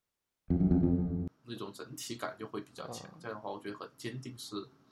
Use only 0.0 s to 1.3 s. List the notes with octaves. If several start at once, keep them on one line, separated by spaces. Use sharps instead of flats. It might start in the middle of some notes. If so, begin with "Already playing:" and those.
F2
F#2
F2
F2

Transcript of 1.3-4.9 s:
那种整体感就会比较强。啊这样的话，我觉得很坚定是